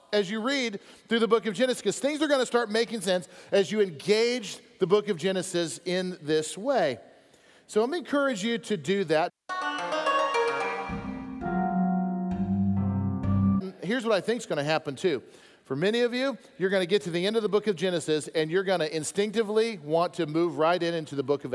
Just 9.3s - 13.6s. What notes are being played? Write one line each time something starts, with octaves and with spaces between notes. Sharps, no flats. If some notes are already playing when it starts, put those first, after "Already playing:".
F#4
D4
F3
D#4
C#5
A#5
A#4
C#3
G3
A3 C4
F#3 G#3 B3 F4
G2
C3
G2 D5